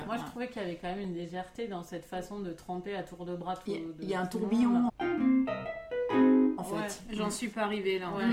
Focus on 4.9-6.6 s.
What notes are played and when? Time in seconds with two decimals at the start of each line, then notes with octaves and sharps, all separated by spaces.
5.00 D#4 F4 G5
5.18 A#3 C4
5.47 C2 A#4 D#5 E5
5.66 E5
5.91 B4
6.09 C4 D#4 E4 F#4 G#4 B5